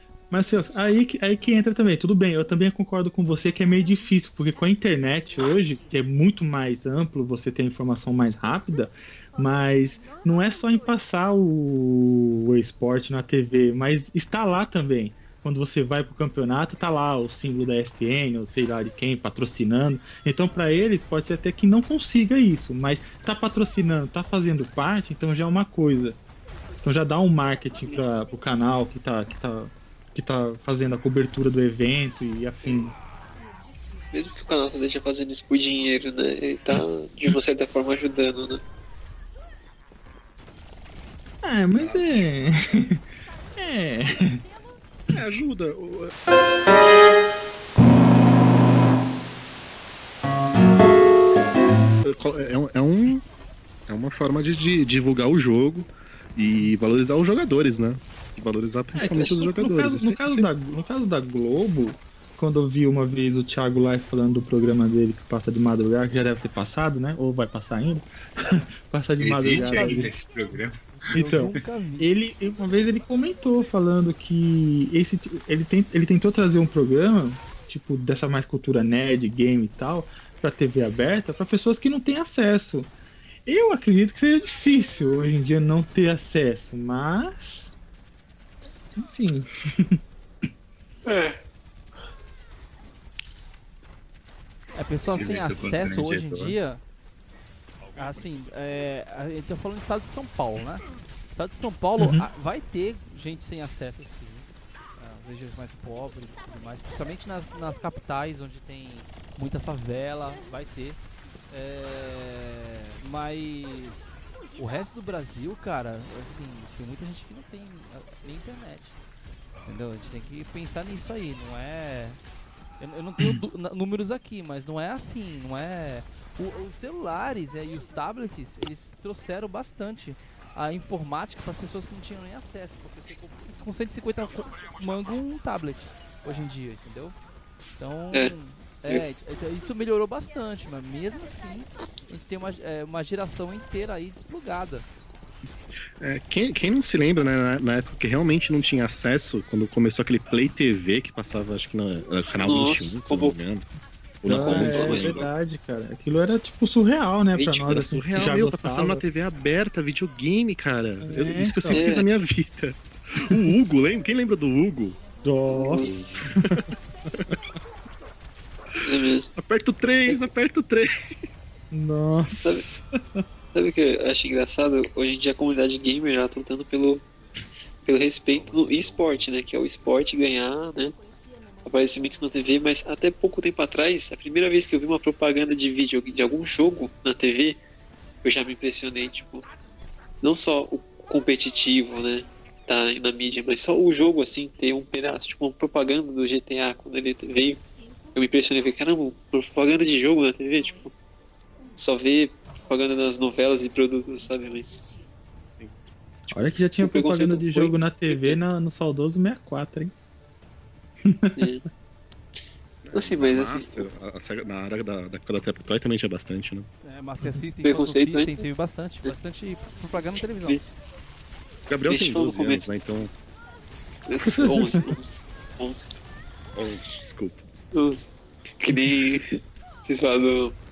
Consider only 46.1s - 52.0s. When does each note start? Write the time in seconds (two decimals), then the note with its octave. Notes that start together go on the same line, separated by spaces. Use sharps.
46.27 F4 C5
46.67 G3 G#4 D#5
47.78 B2 F3 A#3 C4
50.23 C#3
50.54 F#2 A#2 F#3 A#3 C#4
50.79 F#4 G#4 A4 E5 F5
51.36 D4 C#5 F5
51.54 C4 E4 F#4 C5
51.68 A2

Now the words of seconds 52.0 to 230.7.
É, um- é um, é uma forma de, de divulgar o jogo e valorizar os jogadores, né? E valorizar principalmente os no, jogadores. caso, Isso- no, caso da, no caso da Globo, quando eu vi uma vez o Thiago Live falando do programa dele que passa de madrugada, que já deve ter passado, né? Ou vai passar ainda. Passa de Existe madrugada. ainda esse programa. Então, ele uma vez ele comentou falando que esse ele, tem, ele tentou trazer um programa tipo dessa mais cultura nerd, game e tal, pra TV aberta, pra pessoas que não têm acesso. Eu acredito que seja difícil hoje em dia não ter acesso, mas enfim, É, pessoa Se sem vê se eu acesso hoje em dia. Assim, é, a gente tá falando do estado de São Paulo, né? O estado de São Paulo Uhum. ah, vai ter gente sem acesso, sim. As regiões mais pobres e tudo mais. Principalmente nas, nas capitais, onde tem muita favela, vai ter. É, mas o resto do Brasil, cara, assim, tem muita gente que não tem nem internet. Entendeu? A gente tem que pensar nisso aí, não é. Eu, eu não tenho números aqui, mas não é assim, não é. O- os celulares né, e os tablets, eles trouxeram bastante a informática para as pessoas que não tinham nem acesso, porque com 150 co- manga um tablet hoje em dia, entendeu? Então, É. é, então isso melhorou bastante, mas mesmo assim, a gente tem uma, é, uma geração inteira aí desplugada. É, quem, quem não se lembra, né, na, na época que realmente não tinha acesso, quando começou aquele Play TV que passava, acho que no, no canal Nossa, 21, se não me engano. Ah, foi, é lembro. verdade, cara. Aquilo era tipo surreal, né, pra Gente, nós. Era assim, surreal, já meu, tá passando na TV aberta, videogame, cara. Eu- É, isso que eu sempre então. fiz na minha vida. O Hugo, lembra? Quem lembra do Hugo? Nossa. É mesmo. Aperta o 3, aperta o 3. Nossa. Sabe o que eu acho engraçado? Hoje em dia a comunidade gamer já tá lutando pelo, pelo respeito no esporte, né? Que é o esporte ganhar, né? Aparecimento na TV, mas até pouco tempo atrás, a primeira vez que eu vi uma propaganda de vídeo de algum jogo na TV, eu já me impressionei, tipo, não só o competitivo, né? Tá na mídia, mas só o jogo assim, ter um pedaço, tipo, uma propaganda do GTA quando ele veio. Eu me impressionei, falei, caramba, propaganda de jogo na TV, tipo, só ver propaganda nas novelas e produtos, sabe? Mas. Olha que já tinha O propaganda de foi- jogo na TV na- no saudoso 64, hein? É. Assim, mas assim. Master, a- a Sega- na área da, da época da Tectoy também tinha bastante, né? É, Master System, Preconceito System, antes. teve bastante, bastante propaganda na televisão. O Gabriel Deixa tem eu falar no 12 anos, né? Então. 11, 11, 11, oh, desculpa. 11. Que nem. Vocês falam do